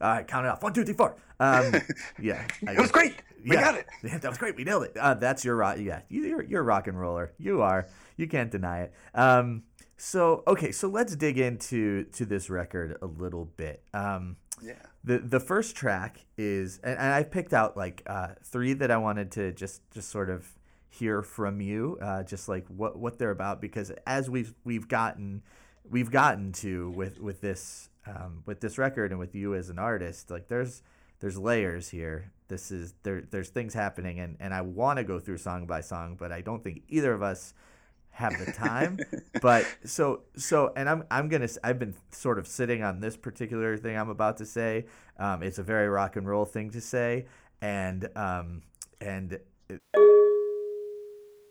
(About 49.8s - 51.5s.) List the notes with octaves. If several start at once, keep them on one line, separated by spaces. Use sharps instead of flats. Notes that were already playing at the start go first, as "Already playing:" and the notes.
G#4 D#5